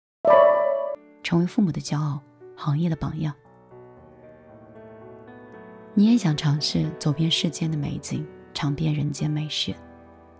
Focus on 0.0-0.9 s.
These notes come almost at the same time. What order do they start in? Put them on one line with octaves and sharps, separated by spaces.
E5 D5 B5 C#5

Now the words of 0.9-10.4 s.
成为父母的骄傲，行业的榜样。你也想尝试走遍世间的美景，尝遍人间美食。